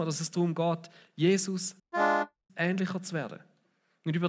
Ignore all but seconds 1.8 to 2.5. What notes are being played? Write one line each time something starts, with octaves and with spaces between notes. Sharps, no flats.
G#3 D4 F4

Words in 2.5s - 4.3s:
ähnlicher zu werden. Und über